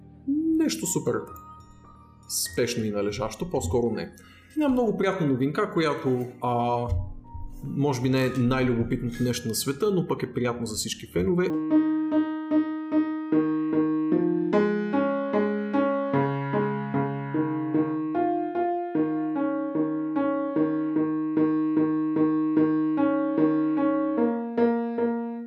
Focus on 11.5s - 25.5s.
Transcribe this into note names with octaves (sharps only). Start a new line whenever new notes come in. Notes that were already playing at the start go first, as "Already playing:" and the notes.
Already playing: D#3
D#4
D#4
D#4
D#4
D#3
D#3
F3
G#3
C#4
G#3
C#4
C#3
G#3
C#3
D#3
D#3
F4
F4
D#3
C#4
D#3
C#4
D#3
D#3
D#3
D#3
D#3
D#3
C#4
D#3
C#4
A#3
A#3
A#3